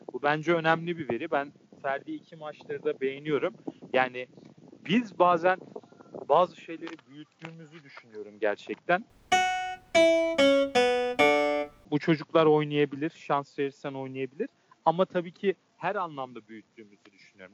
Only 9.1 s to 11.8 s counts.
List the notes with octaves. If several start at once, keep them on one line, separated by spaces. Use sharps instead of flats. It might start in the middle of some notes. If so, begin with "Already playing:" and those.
F#4
E4
C#4
B3
D3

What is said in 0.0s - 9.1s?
Bu bence önemli bir veri. Ben Ferdi iki maçları da beğeniyorum. Yani biz bazen bazı şeyleri büyüttüğümüzü düşünüyorum gerçekten.